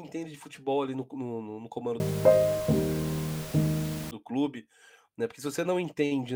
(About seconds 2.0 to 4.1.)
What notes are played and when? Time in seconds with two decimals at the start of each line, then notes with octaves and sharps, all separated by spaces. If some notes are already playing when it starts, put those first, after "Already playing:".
Already playing: G#2 D#3 G3
2.25 C5 D#5
2.68 D#2 D#3 G3
3.54 D#2 D#3 G#3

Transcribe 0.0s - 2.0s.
entende de futebol ali no, no, no comando